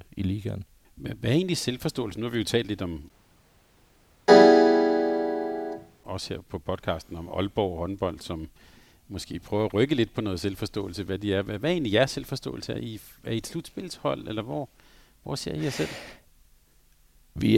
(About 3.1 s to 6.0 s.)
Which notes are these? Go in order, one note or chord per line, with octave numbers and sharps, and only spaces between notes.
E3 G3 B3 G#4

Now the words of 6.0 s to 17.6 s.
også her på podcasten, om Aalborg håndbold, som måske prøver at rykke lidt på noget selvforståelse, hvad de er. Hvad, hvad er egentlig jeres selvforståelse? Er I, er I et slutspilshold, eller hvor, hvor ser I jer selv? Vi